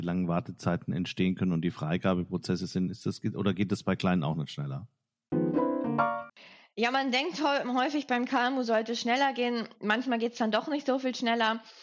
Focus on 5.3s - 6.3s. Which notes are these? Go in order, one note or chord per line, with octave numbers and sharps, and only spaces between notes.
D#3 F3 G#3 B3
C4 D4 E4 B4 B5
D3 A#3
D5 F5 A#5 C#6 D6 F6